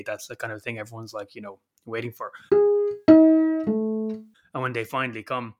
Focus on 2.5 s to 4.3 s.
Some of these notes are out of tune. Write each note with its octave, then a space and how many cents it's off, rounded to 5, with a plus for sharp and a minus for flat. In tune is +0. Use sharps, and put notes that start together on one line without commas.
G#4 -20
D#4 +40
A3 -10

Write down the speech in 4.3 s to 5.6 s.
And when they finally come,